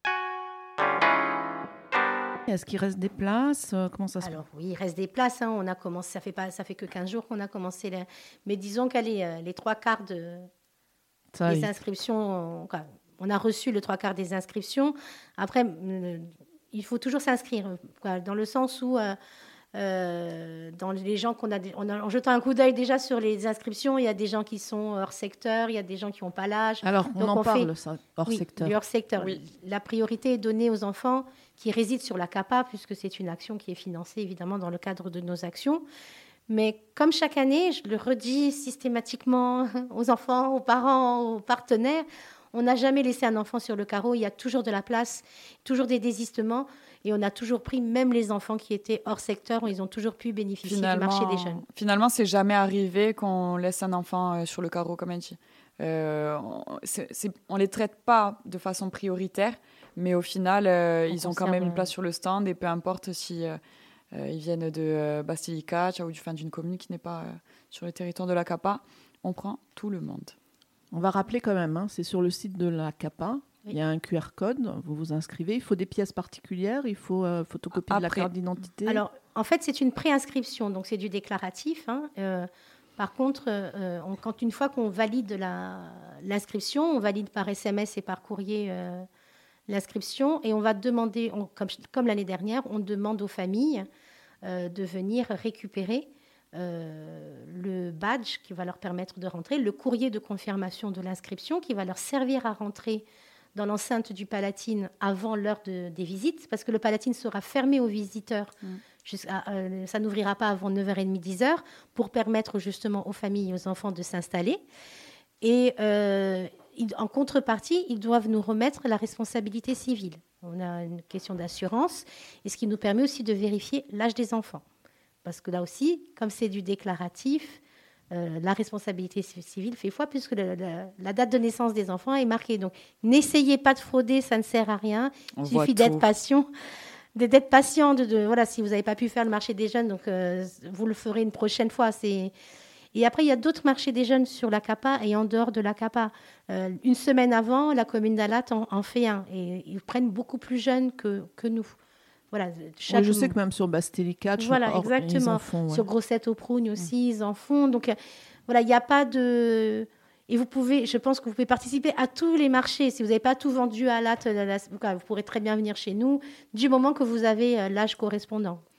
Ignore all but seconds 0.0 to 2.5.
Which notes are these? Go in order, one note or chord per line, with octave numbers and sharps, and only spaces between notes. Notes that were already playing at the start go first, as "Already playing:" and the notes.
F#4 G#5
D3 G3 C#4 F4
E3 G#3 C#4 D#4 F4 B4
G3 B3 D4 A#4 C5